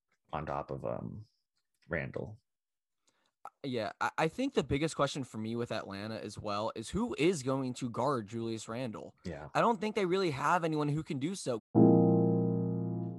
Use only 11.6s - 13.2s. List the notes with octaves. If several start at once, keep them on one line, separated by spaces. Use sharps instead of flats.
A#2 F3 G#3 C4 E4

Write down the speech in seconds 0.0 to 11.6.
on top of um, Randle. Yeah, I, think the biggest question for me with Atlanta as well is who is going to guard Julius Randle? Yeah. I don't think they really have anyone who can do so.